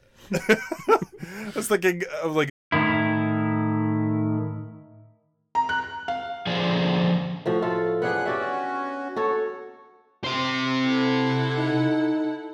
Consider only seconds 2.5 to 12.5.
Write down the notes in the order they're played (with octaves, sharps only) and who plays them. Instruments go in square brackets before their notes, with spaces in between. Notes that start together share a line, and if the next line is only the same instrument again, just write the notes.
[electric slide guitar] A2 D#3 E4
[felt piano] A#5
F#6
F5
[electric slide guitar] D3 F3 G#4 C5 D5
[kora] A2 F3 F#4
A3 F4 A4
[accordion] F#2 F#5 F#6 [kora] B3 D4 G#4
[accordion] C#4 F#4 [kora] G4 D5 E5
[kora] F#4 A4 C#5
[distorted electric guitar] C3 C5
[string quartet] E4 A4 F#5
[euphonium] D#4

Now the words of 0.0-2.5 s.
I was thinking, I was like,